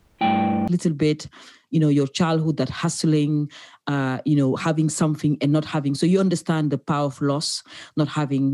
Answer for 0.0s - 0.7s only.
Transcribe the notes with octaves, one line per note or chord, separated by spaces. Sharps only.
G2 D3 A3 E4 G5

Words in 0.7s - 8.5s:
a little bit, you know, your childhood, that hustling, uh, you know, having something and not having, so you understand the power of loss, not having